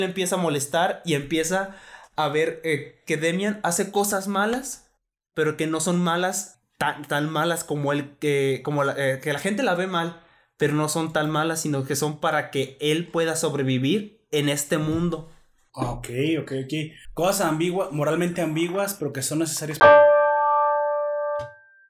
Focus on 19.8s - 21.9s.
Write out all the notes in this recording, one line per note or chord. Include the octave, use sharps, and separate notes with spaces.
D5 A5 D6 G6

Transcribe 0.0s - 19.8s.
empieza a molestar y empieza a ver eh, que Demian hace cosas malas, pero que no son malas tan, tan malas como él, que, como la, eh, que la gente la ve mal, pero no son tan malas, sino que son para que él pueda sobrevivir en este mundo. Ah, Ok, ok, ok. Cosas ambiguas, moralmente ambiguas, pero que son necesarias